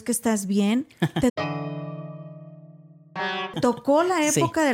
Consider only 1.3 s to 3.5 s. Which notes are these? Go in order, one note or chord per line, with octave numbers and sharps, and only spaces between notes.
D3 E3 D#5
F#3 G3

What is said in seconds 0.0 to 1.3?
que estás bien. ¿Te